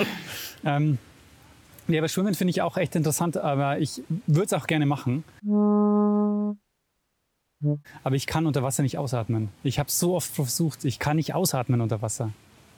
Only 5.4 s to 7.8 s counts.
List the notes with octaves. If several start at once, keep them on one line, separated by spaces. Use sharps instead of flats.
G#3
D3